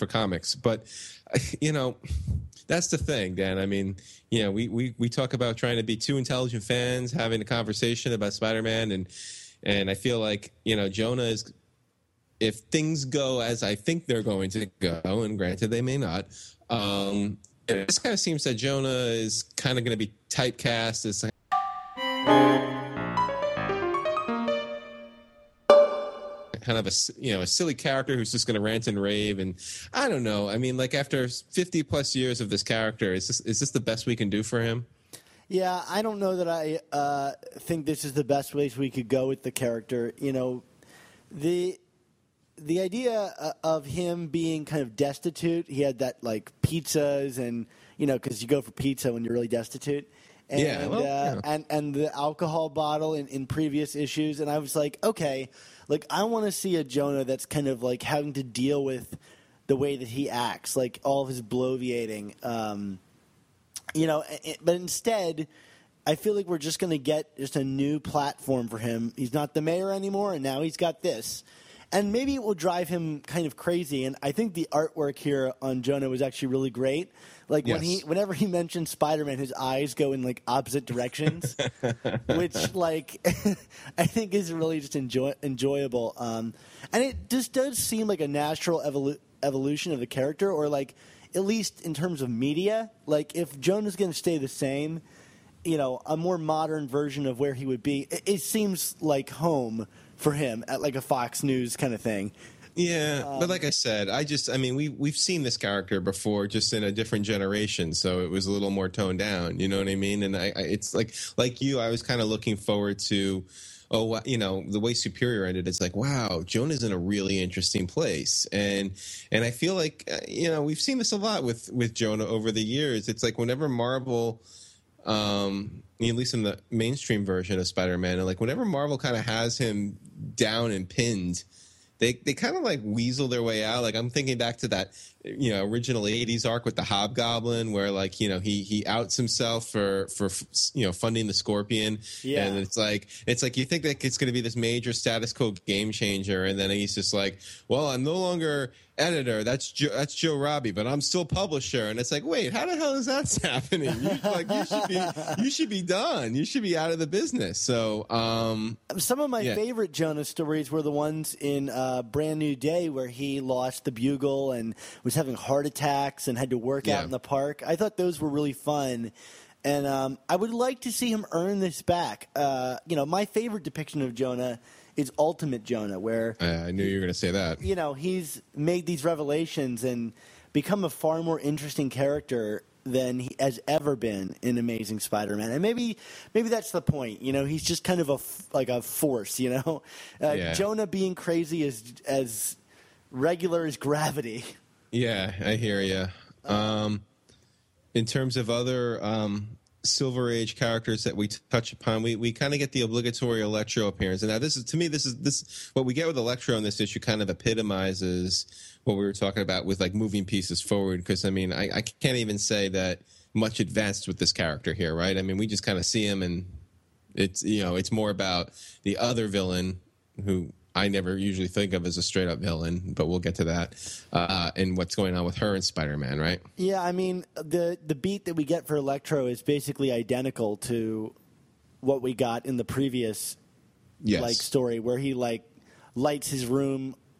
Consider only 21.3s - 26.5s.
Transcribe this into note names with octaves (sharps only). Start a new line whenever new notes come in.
F#5 G5 D6
C4 B5
C3 D4 G#4 D#5 G#5 A5 C6 G#6
A#1
B5
C#5
D5
G#1
G4
F4
C#6
D#5
D#6
A#3
D5
D5